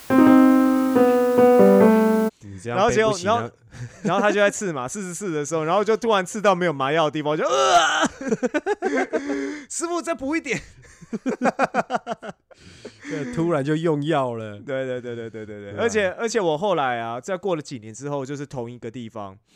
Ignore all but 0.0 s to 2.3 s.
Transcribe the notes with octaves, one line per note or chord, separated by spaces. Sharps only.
C4
D#4
C4
B3
B3
G3
A3